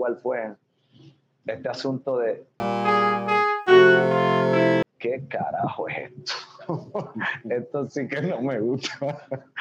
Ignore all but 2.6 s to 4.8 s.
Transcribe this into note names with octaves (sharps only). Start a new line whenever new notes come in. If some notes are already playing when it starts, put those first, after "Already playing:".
Already playing: A#2 G3 A#3
G#4
G#4
C3 F3 A3 F#4
F4
E4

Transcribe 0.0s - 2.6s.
cuál fue, este asunto de